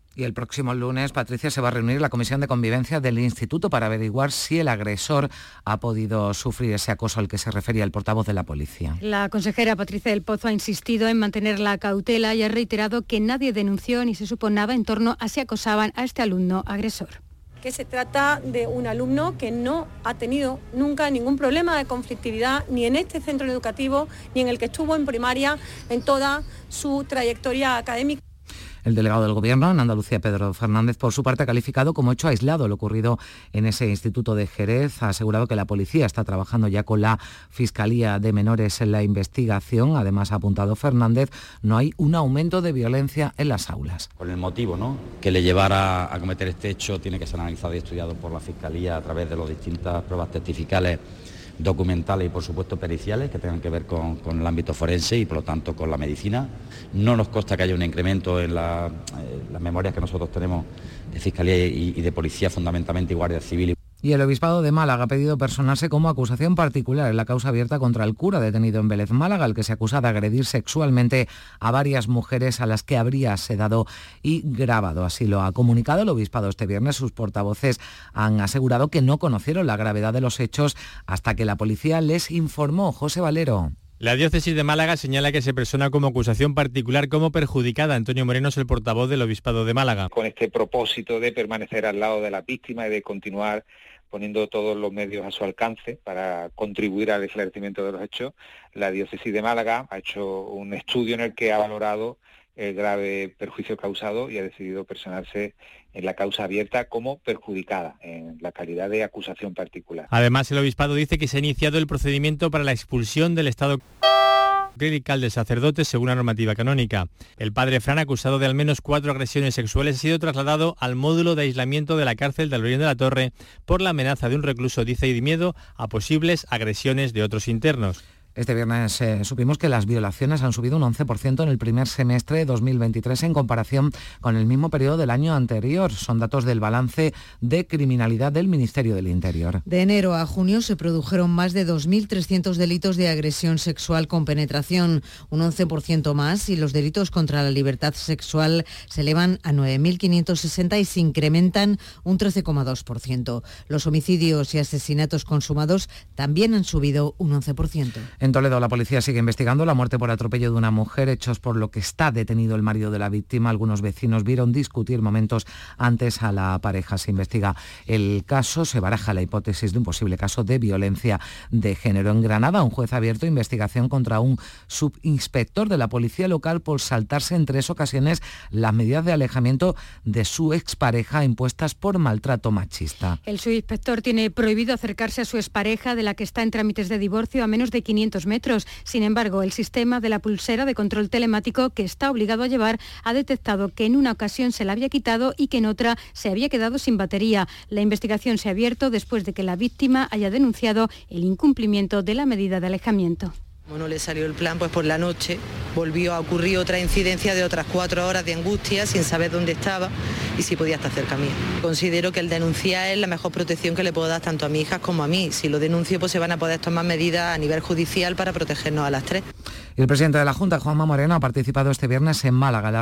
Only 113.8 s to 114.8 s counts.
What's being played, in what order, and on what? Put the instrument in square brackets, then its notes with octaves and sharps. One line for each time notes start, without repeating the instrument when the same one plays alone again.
[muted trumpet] G4 [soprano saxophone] E5